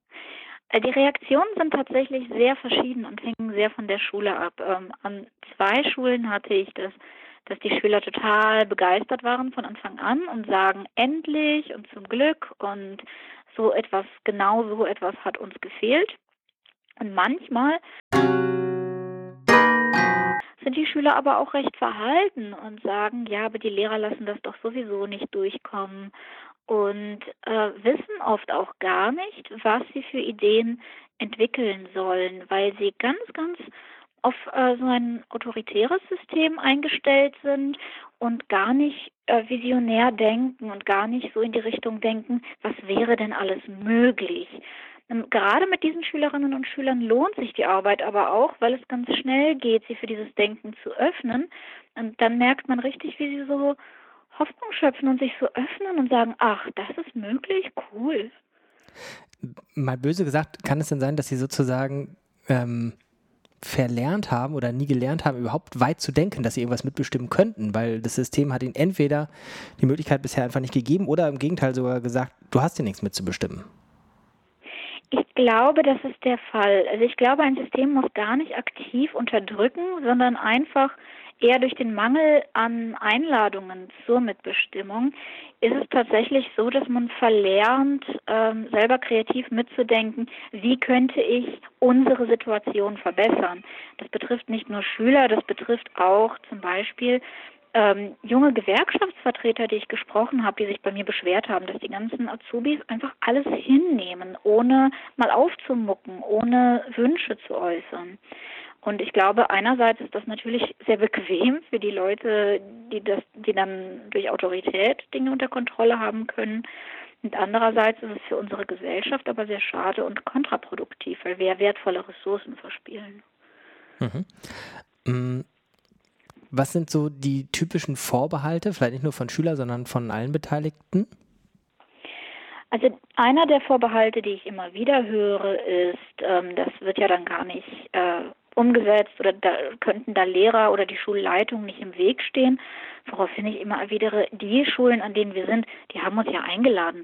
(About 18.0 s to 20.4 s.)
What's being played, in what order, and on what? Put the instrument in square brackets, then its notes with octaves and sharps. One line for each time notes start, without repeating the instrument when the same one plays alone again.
[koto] C3 C#4 [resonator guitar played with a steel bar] F#3 F#4 F5
[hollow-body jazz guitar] A#3 B4 [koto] D#4 G#4 D#5 [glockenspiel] G6 A#6
[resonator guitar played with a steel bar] F#2 B2 F3 [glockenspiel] G#5 G6 B6